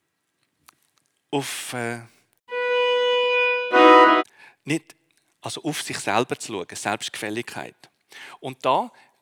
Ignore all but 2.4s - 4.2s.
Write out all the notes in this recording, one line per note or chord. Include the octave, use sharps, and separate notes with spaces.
B4
D#4 E4 F#4 B4